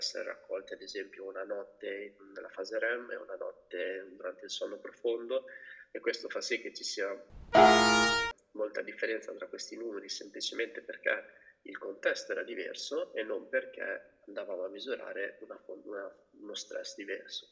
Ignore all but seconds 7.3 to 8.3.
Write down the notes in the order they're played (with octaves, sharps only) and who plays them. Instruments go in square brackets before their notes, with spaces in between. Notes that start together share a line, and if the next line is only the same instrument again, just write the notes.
[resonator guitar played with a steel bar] A2 F4 G#4 [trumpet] A#4 [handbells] E5 F#5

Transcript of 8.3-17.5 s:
molta differenza tra questi numeri semplicemente perché il contesto era diverso e non perché andavamo a misurare una, una, uno stress diverso.